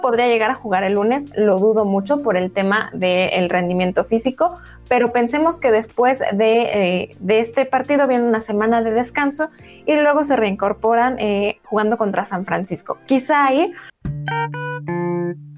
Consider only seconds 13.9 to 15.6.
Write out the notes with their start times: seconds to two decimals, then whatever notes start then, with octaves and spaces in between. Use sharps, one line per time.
14.05 D3
14.28 A#4 G5
14.54 B4
14.88 F3